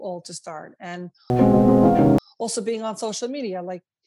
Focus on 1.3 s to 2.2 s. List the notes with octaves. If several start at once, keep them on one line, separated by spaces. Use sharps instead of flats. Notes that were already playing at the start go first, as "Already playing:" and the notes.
Already playing: B2
G#3 C4
B2
G#3 C4
E2 F5
C3 D#3 G#3 C#4